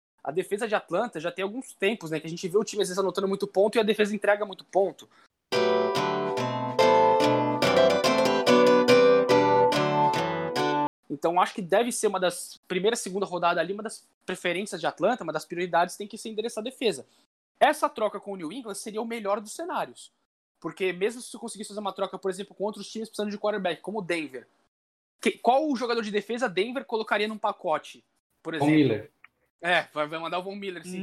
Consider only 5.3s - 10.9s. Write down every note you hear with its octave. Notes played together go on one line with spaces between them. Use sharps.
A2 F#3 A3 G4 B4
G2 D3 F#3 A3
B2 A3 C4
A2 E3 G3 B3 A4 C5
B2 A3 D4
F#2 E3 G3 C4 B4 D5
C5 E5
B4 D5
E2 D3 A3 C4 A4 C5
C5
G4 B4
D3 F#3 B3 D4 B4 D5
B4 D5
E2 B2 G3 C4 B4 D5
E2 B2 G3 D4 B4 D5
D3 F#3 A3 D4 A4 C5
F#2 E3 B3
D3 G3 D4 F#4 A4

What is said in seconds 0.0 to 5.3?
a defesa de Atlanta já tem alguns tempos, né? Que a gente vê o time às vezes anotando muito ponto e a defesa entrega muito ponto.